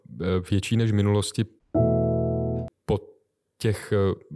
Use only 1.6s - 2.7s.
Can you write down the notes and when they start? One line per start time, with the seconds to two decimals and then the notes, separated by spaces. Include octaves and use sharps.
1.74 E2 B2 A3 E5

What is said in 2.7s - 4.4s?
po těch eh,